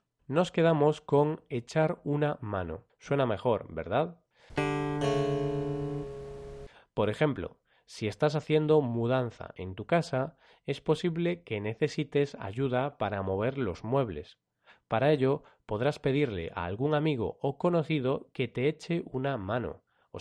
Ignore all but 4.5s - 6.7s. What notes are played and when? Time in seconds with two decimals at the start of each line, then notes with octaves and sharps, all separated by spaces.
4.58 D3 G3
5.01 C#3 A3